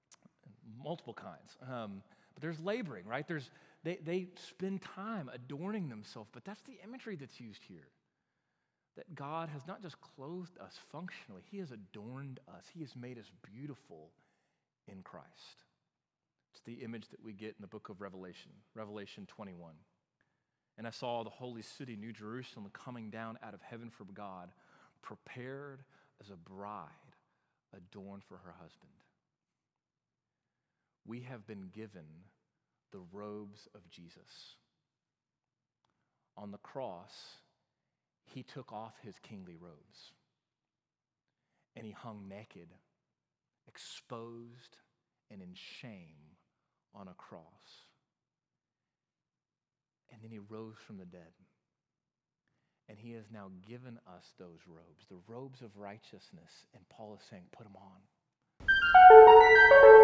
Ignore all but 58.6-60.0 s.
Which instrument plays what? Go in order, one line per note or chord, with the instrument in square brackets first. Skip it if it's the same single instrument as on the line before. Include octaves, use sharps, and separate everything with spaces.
[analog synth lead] G6
F6
F#5
A4
A#5
B6
G6
C#5
A4